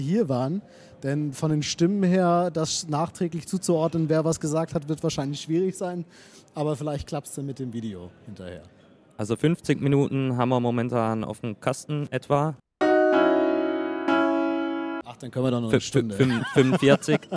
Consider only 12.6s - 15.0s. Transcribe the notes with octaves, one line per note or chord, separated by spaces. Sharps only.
D#4 F#4
C#4 E4
C#4 E4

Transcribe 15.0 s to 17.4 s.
Ach, dann können wir doch noch eine Stunde. fünf- 45.